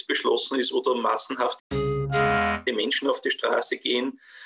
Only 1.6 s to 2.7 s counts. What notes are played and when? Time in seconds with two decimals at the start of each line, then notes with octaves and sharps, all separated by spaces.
1.71 C2 C#3 G#4
2.12 E2 G#3 G#4 F5